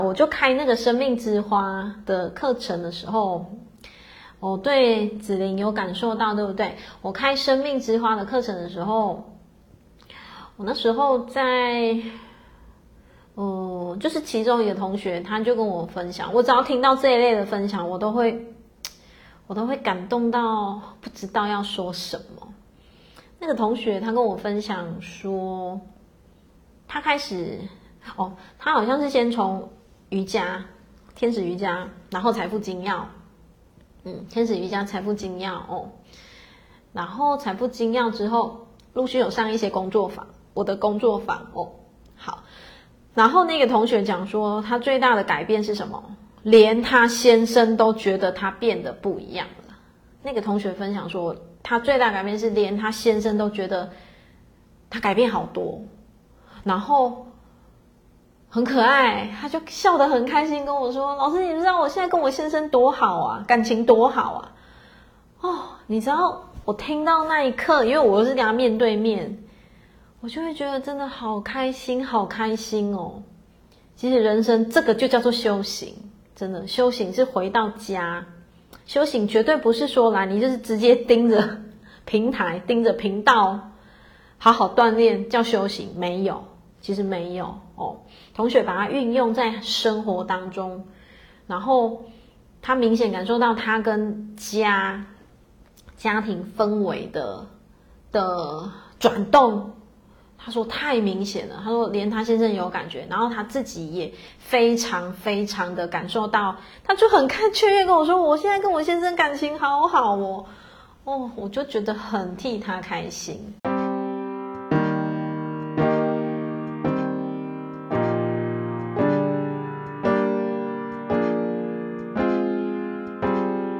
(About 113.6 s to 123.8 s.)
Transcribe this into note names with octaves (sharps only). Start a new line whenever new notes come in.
G3 C4 G4
D#3 G3 A#3
D#3 A#3 D#4 G4
D#3 G3 C4
A#2 F3 A#3 D#4 G4
D3 G3 D4 G#4
G3 A#3 D4 G4
F3 A#3 D4 G#4
G#3 C4 F4 G#4
G3 C4 F4 G#4